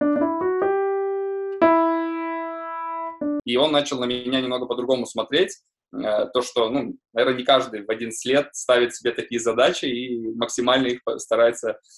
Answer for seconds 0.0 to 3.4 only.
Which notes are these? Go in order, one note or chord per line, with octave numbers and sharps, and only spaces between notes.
D4
D4
E4
F#4
G4
E4
D4